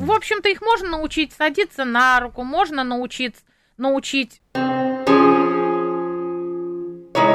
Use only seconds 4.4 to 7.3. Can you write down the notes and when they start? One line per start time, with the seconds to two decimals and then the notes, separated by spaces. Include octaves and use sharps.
4.55 C4
5.07 F3 C#4 G#4
7.15 G#3 D#4 E4 C#5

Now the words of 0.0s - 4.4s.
в общем-то, их можно научить садиться на руку, можно научиться научить,